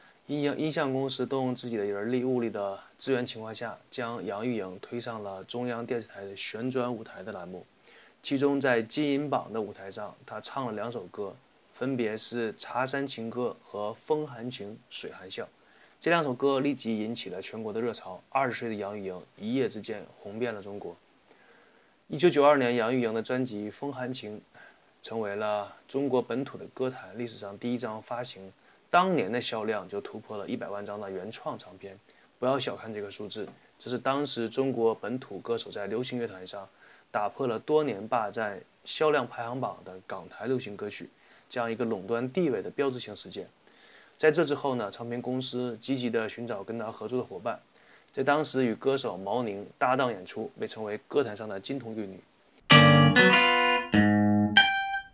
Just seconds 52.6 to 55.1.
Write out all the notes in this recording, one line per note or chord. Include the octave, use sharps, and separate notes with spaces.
G2 D3 A#3 C#4 D5
F#3 B3
B3 F4
G#2
G5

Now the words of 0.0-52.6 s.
音像音像公司动用自己的人力物力的资源情况下，将杨钰莹推上了中央电视台的旋转舞台的栏目。其中在金银榜的舞台上，她唱了两首歌，分别是《茶山情歌》和《风含情，水含笑》。这两首歌立即引起了全国的热潮。二十岁的杨钰莹一夜之间红遍了中国。一九九二年，杨钰莹的专辑《风含情》成为了中国本土的歌坛历史上第一张发行，当年的销量就突破了一百万张的原创唱片。不要小看这个数字，这是当时中国本土歌手在流行乐坛上打破了多年霸占销量排行榜的港台流行歌曲这样一个垄断地位的标志性事件。在这之后呢，唱片公司积极地寻找跟他合作的伙伴。在当时与歌手毛宁搭档演出，被称为歌坛上的金童玉女。